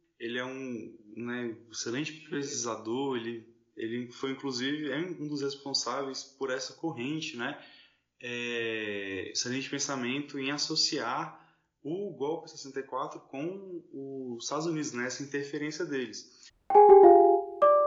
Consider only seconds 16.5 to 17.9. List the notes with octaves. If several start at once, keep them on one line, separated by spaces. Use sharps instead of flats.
G5
G#4 G#5
G4 G5
F4 F5
D5 D6